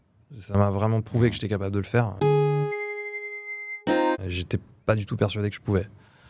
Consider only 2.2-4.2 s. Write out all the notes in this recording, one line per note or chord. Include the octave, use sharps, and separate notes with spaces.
D3 G#4
C7
C4 D#4 F4 A#5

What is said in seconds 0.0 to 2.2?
Ça m'a vraiment prouvé que j'étais capable de le faire.